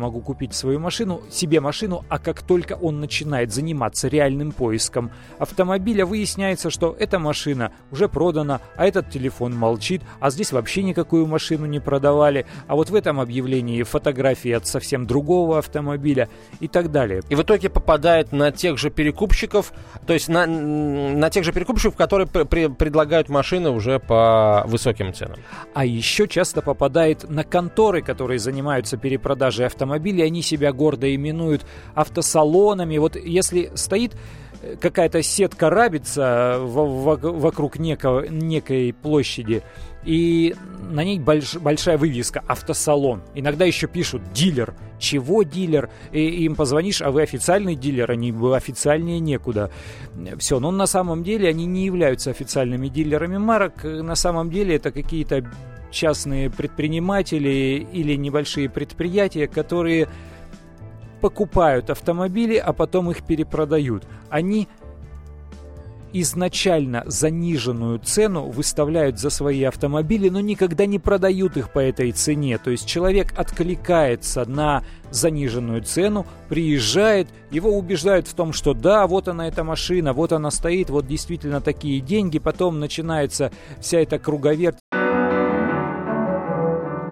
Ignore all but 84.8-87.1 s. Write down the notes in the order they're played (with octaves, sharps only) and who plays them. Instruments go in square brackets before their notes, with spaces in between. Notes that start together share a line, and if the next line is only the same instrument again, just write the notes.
[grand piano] F#3 B3 D4
[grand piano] F#2 [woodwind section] B3
[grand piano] F#3 B3 D4
[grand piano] E2 [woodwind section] A3
[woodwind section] B3
[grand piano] D3 F#3 D4
E2
[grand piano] D3 F#3 D4 [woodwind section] A3
[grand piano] E2 [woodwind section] F#3
[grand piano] D3 F#3 D4 [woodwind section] E3
[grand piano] E2
D3 F#3 D4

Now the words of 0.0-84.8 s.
могу купить свою машину, себе машину, а как только он начинает заниматься реальным поиском автомобиля, выясняется, что эта машина уже продана, а этот телефон молчит, а здесь вообще никакую машину не продавали, а вот в этом объявлении фотографии от совсем другого автомобиля и так далее. И в итоге попадает на тех же перекупщиков, то есть на, на тех же перекупщиков, которые при, предлагают машины уже по высоким ценам. А еще часто попадает на конторы, которые занимаются перепродажей автомобилей. Они себя гордо именуют автосалонами. Вот если стоит какая-то сетка рабица вокруг некого, некой площади, и на ней больш, большая вывеска «Автосалон». Иногда еще пишут «Дилер». Чего дилер? И им позвонишь, а вы официальный дилер, они бы официальнее некуда. Все, но на самом деле они не являются официальными дилерами марок. На самом деле это какие-то частные предприниматели или небольшие предприятия, которые покупают автомобили, а потом их перепродают. Они изначально заниженную цену выставляют за свои автомобили, но никогда не продают их по этой цене. То есть человек откликается на заниженную цену, приезжает, его убеждают в том, что да, вот она эта машина, вот она стоит, вот действительно такие деньги, потом начинается вся эта круговерть,